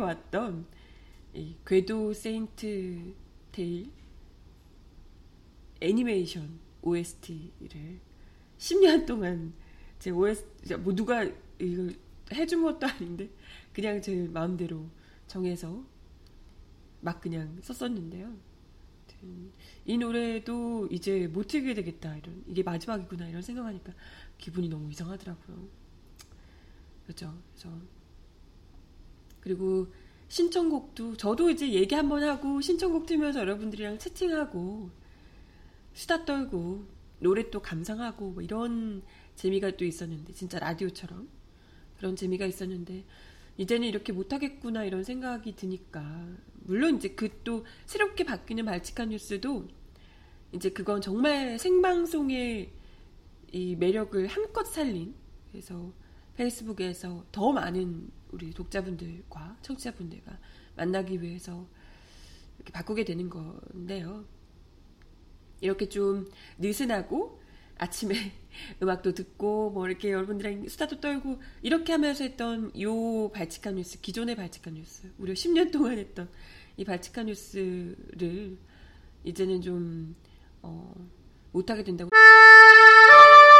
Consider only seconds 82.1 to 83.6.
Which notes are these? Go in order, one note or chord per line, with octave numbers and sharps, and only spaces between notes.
A4
D5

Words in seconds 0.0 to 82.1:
왔던 이 궤도 세인트 테일 애니메이션 OST를 10년 동안 제 OS, 뭐 누가 이거 해준 것도 아닌데, 그냥 제 마음대로 정해서 막 그냥 썼었는데요. 이 노래도 이제 못 틀게 되겠다, 이런, 이게 마지막이구나, 이런 생각하니까 기분이 너무 이상하더라고요. 그렇죠. 그래서, 그리고 신청곡도, 저도 이제 얘기 한번 하고, 신청곡 틀면서 여러분들이랑 채팅하고, 수다 떨고, 노래 또 감상하고 뭐 이런 재미가 또 있었는데 진짜 라디오처럼 그런 재미가 있었는데 이제는 이렇게 못하겠구나 이런 생각이 드니까 물론 이제 그또 새롭게 바뀌는 발칙한 뉴스도 이제 그건 정말 생방송의 이 매력을 한껏 살린 그래서 페이스북에서 더 많은 우리 독자분들과 청취자분들과 만나기 위해서 이렇게 바꾸게 되는 건데요. 이렇게 좀 느슨하고 아침에 음악도 듣고 뭐 이렇게 여러분들이랑 수다도 떨고 이렇게 하면서 했던 요 발칙한 뉴스 기존의 발칙한 뉴스 무려 10년 동안 했던 이 발칙한 뉴스를 이제는 좀 어, 못하게 된다고